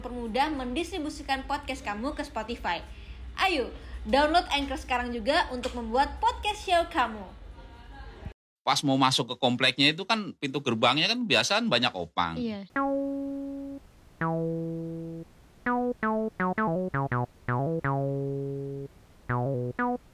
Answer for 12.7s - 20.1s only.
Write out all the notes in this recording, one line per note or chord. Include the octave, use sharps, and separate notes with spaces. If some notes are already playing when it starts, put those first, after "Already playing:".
C#4
E3
B3
A3
F#3
A3
E3
F#3
C#3
B2
B2
C#3
E3
C#3
B2
C#3
B2
B3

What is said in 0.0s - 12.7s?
mempermudah mendistribusikan podcast kamu ke Spotify. Ayo, download Anchor sekarang juga untuk membuat podcast show kamu. Pas mau masuk ke kompleknya itu kan pintu gerbangnya kan biasaan banyak opang. Iya.